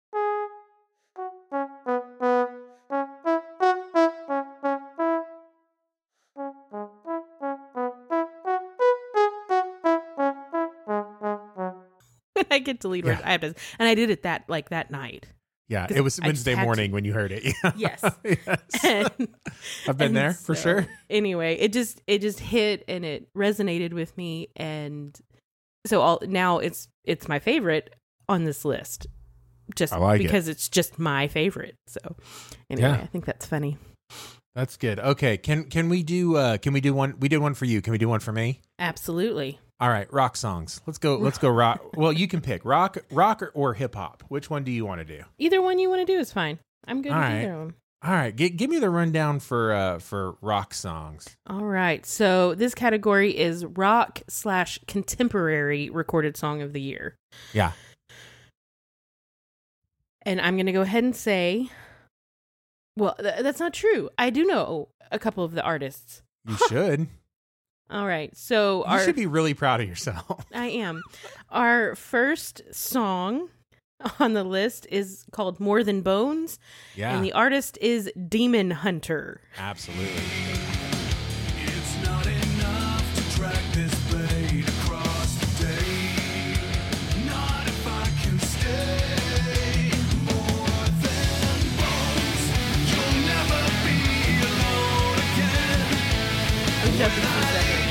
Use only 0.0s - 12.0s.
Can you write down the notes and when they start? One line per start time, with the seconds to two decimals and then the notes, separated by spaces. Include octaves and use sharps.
0.14 G#4
1.17 F#4
1.52 C#4
1.87 B3
2.22 B3
2.91 C#4
3.26 E4
3.61 F#4
3.95 E4
4.29 C#4
4.64 C#4
4.99 E4
6.38 C#4
6.73 G#3
7.07 E4
7.42 C#4
7.76 B3
8.11 E4
8.46 F#4
8.80 B4
9.15 G#4
9.50 F#4
9.85 E4
10.18 C#4
10.53 E4
10.88 G#3
11.23 G#3
11.58 F#3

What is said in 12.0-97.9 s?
when I get to lead Yeah. worship. I have to, and I did it that like that night. Yeah. 'Cause It was I Wednesday had to. morning when you heard it. Yes. yes. And- I've been and there for so, sure. Anyway, it just it just hit and it resonated with me, and so all now it's it's my favorite on this list, just I like it. because it's just my favorite. So anyway, Yeah. I think that's funny. That's good. Okay. Can can we do uh can we do one we did one for you. Can we do one for me? Absolutely. All right, rock songs. Let's go let's go rock. well, you can pick rock rock or, or hip hop. Which one do you want to do? Either one you want to do is fine. I'm good All with right. either of them. All right, gi- give me the rundown for uh for rock songs. All right. So this category is rock slash contemporary recorded song of the year. Yeah. And I'm going to go ahead and say, well, th- that's not true. I do know a couple of the artists. You should. All right. So You our should be really proud of yourself. I am. Our first song on the list is called More Than Bones. Yeah. And the artist is Demon Hunter. Absolutely. It's